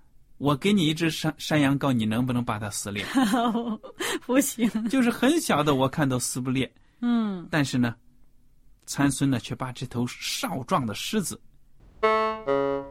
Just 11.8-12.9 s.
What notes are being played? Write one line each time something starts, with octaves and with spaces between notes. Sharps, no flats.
A3
C#3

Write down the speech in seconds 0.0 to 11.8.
我给你一只山山羊羔，你能不能把它撕裂？不行。就是很小的，我看都撕不裂。嗯，但是呢，参孙呢却把这头少壮的狮子